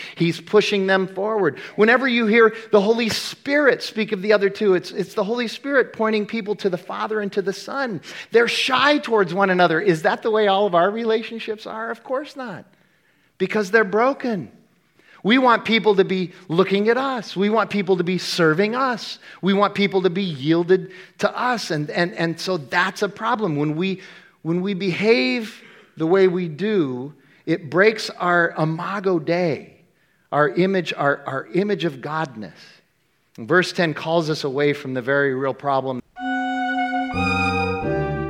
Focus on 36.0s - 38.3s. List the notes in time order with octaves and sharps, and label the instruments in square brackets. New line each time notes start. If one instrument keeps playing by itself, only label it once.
[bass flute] C4 [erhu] F#5 [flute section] F#6
[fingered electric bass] F#2 [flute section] A#4 B4 G5 [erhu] D#6
[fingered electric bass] D2 D#3 [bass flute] E4 [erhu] G4 [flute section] D5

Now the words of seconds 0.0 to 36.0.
He's pushing them forward. Whenever you hear the Holy Spirit speak of the other two, it's, it's the Holy Spirit pointing people to the Father and to the Son. They're shy towards one another. Is that the way all of our relationships are? Of course not, because they're broken. We want people to be looking at us. We want people to be serving us. We want people to be yielded to us. And, and, and so that's a problem. When we, when we behave the way we do, it breaks our imago Dei, our image, our, our image of Godness. verse 10 calls us away from the very real problem